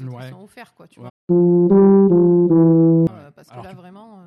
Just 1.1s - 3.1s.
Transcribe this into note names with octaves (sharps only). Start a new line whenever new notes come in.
F3
G3
F3
E3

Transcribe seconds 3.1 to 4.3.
vois, ouais. parce que là tu- vraiment.